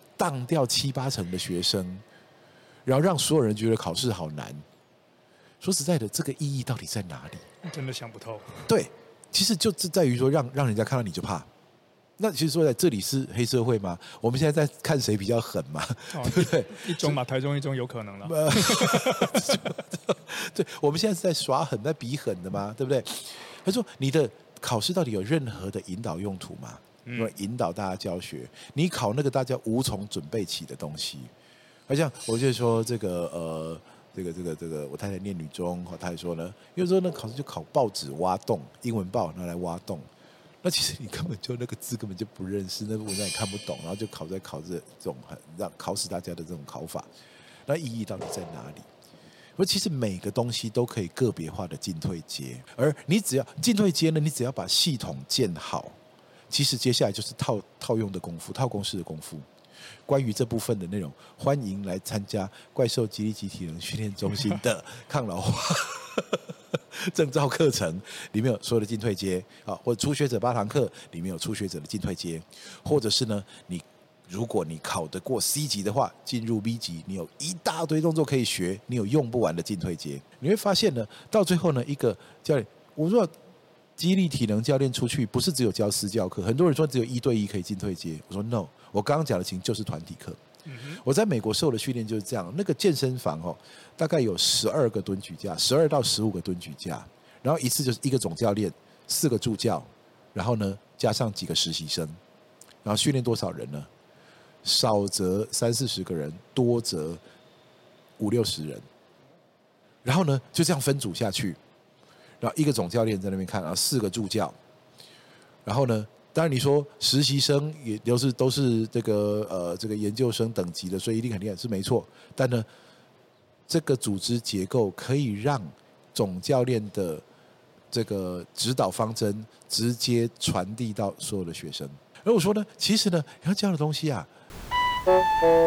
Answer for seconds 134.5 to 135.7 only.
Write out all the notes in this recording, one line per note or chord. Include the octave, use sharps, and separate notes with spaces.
B5
F#3 A5
E3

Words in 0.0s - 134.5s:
当掉七八成的学生，然后让所有人觉得考试好难。说实在的，这个意义到底在哪里？真的想不透。对，其实就是在于说让，让让人家看到你就怕。那其实说在这里是黑社会吗？我们现在在看谁比较狠嘛？哦、 对不对？一中嘛，台中一中有可能了。对，我们现在是在耍狠，在比狠的嘛，对不对？他说：“你的考试到底有任何的引导用途吗？嗯、引导大家教学，你考那个大家无从准备起的东西。好像我就说这个呃。”这个这个这个，我太太念女中，她还说呢，有时候那考试就考报纸挖洞，英文报拿来挖洞，那其实你根本就那个字根本就不认识，那个文章也看不懂，然后就考在考这种很让考死大家的这种考法，那意义到底在哪里？我其实每个东西都可以个别化的进退阶，而你只要进退阶呢，你只要把系统建好，其实接下来就是套套用的功夫，套公式的功夫。关于这部分的内容，欢迎来参加怪兽肌力及体能训练中心的 抗老化证照课程，里面有所有的进退阶啊，或者初学者八堂课里面有初学者的进退阶，或者是呢，你 如果你考得过 C 级的话，进入 B 级，你有一大堆动作可以学，你有用不完的进退阶，你会发现呢，到最后呢，一个教练，我说 激励体能教练出去不是只有教私教课，很多人说只有一对一可以进退阶，我说 No。我刚刚讲的情就是团体课。我在美国受的训练就是这样。那个健身房哦，大概有十二个蹲举架，十二到十五个蹲举架，然后一次就是一个总教练，四个助教，然后呢加上几个实习生，然后训练多少人呢？少则三四十个人，多则五六十人。然后呢就这样分组下去，然后一个总教练在那边看，然后四个助教，然后呢，当然你说实习生也都是都是这个呃这个研究生等级的，所以一定肯定也是没错，但呢，这个组织结构可以让总教练的这个指导方针直接传递到所有的学生。而我说呢，其实呢，要教的东西啊，